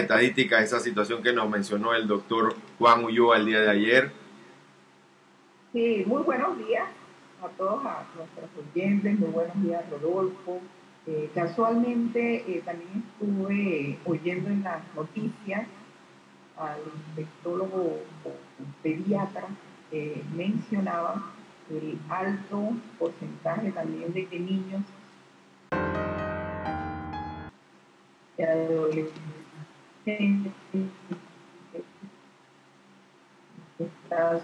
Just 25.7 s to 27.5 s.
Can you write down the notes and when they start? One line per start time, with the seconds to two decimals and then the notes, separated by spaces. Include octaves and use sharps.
25.72 G1 F2 D#3 G3 C5
25.95 D#5
26.18 D#5
26.65 F1 D#2 D#3 G5
27.13 G#5